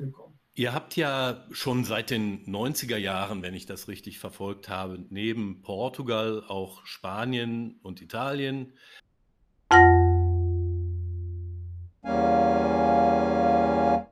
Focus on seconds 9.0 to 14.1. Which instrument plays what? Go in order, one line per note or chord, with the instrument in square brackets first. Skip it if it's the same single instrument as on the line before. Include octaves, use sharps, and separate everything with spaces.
[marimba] F2 F4 F#5 F6 A#6
[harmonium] E2 G3 A#3 C#4 F5 G#5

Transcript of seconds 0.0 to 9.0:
gekommen. Ihr habt ja schon seit den 90er Jahren, wenn ich das richtig verfolgt habe, neben Portugal auch Spanien und Italien